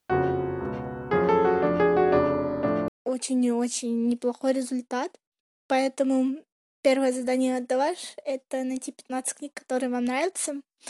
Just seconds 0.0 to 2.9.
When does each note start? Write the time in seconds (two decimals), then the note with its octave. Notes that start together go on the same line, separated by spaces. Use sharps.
0.10 F#1 F2 C#3 F3 F#4
0.60 C#2 B2
1.11 F#1 F#2 F3 G#4
1.29 A4
1.45 F#4
1.62 F1 F2 F3 D4
1.80 G#4
1.97 F#4
2.12 F1 F2 C#3 D4
2.63 A2 F3 D4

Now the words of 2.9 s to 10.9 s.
очень и очень неплохой результат. Поэтому первое задание от это найти 15 книг, которые вам нравятся.